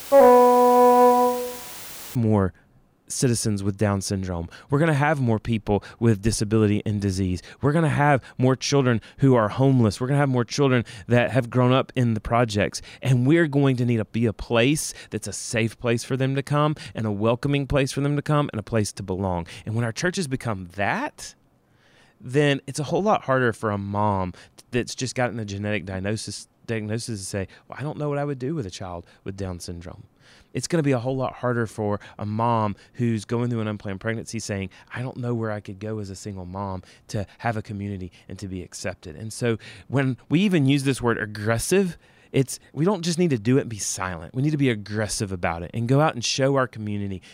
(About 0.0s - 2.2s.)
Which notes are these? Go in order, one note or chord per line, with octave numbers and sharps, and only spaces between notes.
C#4
B3